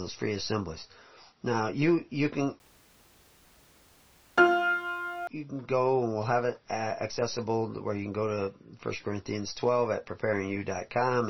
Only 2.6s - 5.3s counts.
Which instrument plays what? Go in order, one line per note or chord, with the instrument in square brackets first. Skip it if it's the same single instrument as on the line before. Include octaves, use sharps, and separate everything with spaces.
[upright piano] F4 F6